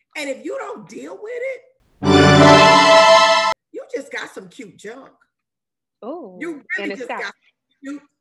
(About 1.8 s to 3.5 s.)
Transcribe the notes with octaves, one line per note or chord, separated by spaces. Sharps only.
F#2 D3 G3 D6 F#6 A6
E5 A5 B5 C6 E6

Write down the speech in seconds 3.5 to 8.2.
you just got some cute junk. Oh, you really just got, got cute